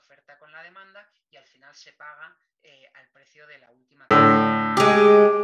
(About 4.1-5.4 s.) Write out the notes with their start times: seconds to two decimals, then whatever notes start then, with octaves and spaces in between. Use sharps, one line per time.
4.11 A2 D3
4.77 G#3 G4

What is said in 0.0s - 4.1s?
oferta con la demanda y al final se paga eh, al precio de la última